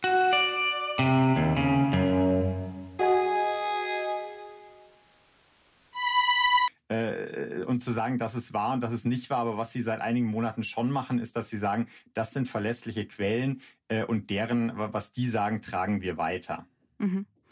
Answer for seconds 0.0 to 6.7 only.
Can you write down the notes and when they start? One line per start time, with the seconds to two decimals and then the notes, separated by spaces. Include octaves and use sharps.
0.04 F#4
0.33 D5
0.99 C3
1.36 D#2
1.57 C#3
1.93 F#2
2.99 F#4 G#4 D#5 G#5
5.92 B5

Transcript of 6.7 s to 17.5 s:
äh, und zu sagen, dass es war und dass es nicht war. Aber was sie seit einigen Monaten schon machen, ist, dass sie sagen, das sind verlässliche Quellen äh, und deren, was die sagen, tragen wir weiter. Mhm.